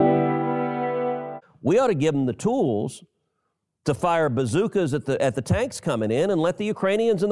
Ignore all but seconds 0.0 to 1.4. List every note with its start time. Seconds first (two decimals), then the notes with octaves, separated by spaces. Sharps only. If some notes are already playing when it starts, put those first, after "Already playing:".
Already playing: D3 G3 B3 E4 G4
0.44 B3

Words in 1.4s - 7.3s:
we ought to give them the tools to fire bazookas at the at the tanks coming in and let the Ukrainians and